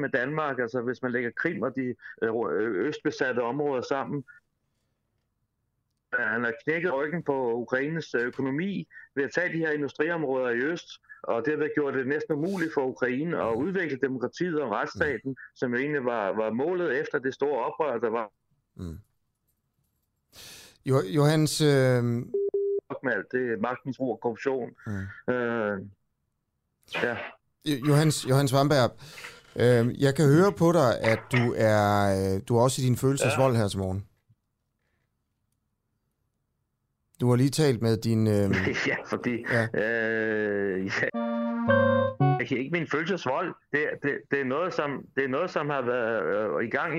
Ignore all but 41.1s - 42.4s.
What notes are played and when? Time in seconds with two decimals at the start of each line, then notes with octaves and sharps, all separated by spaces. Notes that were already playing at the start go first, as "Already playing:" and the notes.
41.14 A#3 D5
41.67 G#2 C5 C#5 G6
42.20 C#3 F#4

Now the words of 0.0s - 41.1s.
med Danmark. Altså hvis man lægger Krim og de øh, østbesatte områder sammen, han har knækket ryggen på Ukraines økonomi ved at tage de her industriområder i øst, og det har gjort det næsten umuligt for Ukraine at udvikle demokratiet og retsstaten, mm. som jo egentlig var, var målet efter det store oprør, der var. Mm. Jo, Johannes... Øh... Med alt det magtmisbrug og korruption. Mm. Øh, ja. Johannes, Johannes Vamberg, øh, jeg kan høre på dig, at du er, øh, du er også i din følelsesvold ja. her til morgen. Du har lige talt med din... Øh... ja, fordi ja. Øh,